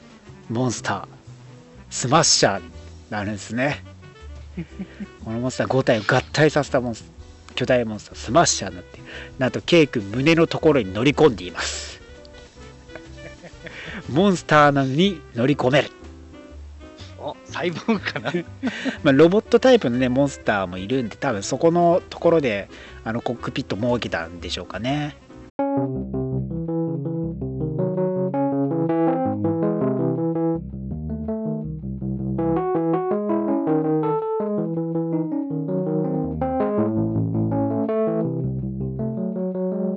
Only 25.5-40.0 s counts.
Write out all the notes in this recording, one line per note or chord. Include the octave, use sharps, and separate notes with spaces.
C#4
C3
C2
C3
C2
E3
E3
C#3
E3
C2
C3
D#3
F#3
F#3
C#3
C#4
C#3
E3
E3
C4
G#2
E3
G#3
C3
E3
E3
E3
C2
C2
D#2
A3
A3
D#3
C2
C2
C2
C2
E3
F#4
E3
F#4
G#3
E4
C#4
D#3
D#3
A4
A4
G#3
E3
E3
E3
D#4
C#4
D#3
F#3
D#3
C4
D#2
C4
G#3
A2
A1
A1
A2
C#4
A3
A3
E3
C3
C2
C2
C3
A3
F#3
F#3
F#3
G#3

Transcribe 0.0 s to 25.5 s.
モンスタースマッシャーになるんですね。このモンスター5体を合体させたモンス 巨大モンスタースマッシャーになってなんとケイ君胸のところに乗り込んでいます。モンスターなのに乗り込める。お細胞かな？まあ、ロボットタイプのねモンスターもいるんで多分そこのところであのコックピット設けたんでしょうかね。